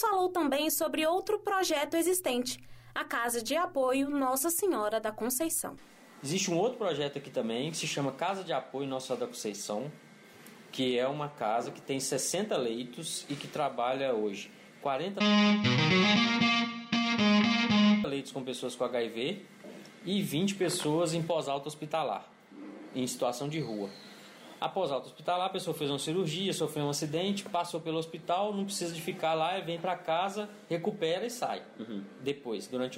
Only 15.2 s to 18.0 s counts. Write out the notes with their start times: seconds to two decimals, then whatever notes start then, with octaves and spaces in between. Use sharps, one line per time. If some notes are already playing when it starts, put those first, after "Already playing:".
Already playing: G#3
15.64 B2
15.78 D#3
15.91 F#3
16.03 G#3
16.16 A#3
16.41 A#3
16.93 A#3
17.19 G#3
17.44 A#3
17.70 G#3